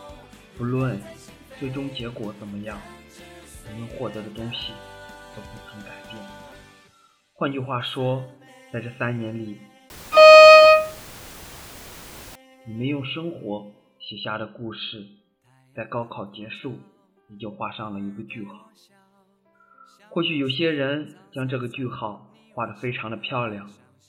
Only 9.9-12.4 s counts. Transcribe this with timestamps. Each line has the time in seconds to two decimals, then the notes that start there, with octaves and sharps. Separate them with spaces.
10.15 D#5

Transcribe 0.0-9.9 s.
不论最终结果怎么样，你们获得的东西。都不曾改变。换句话说，在这三年里，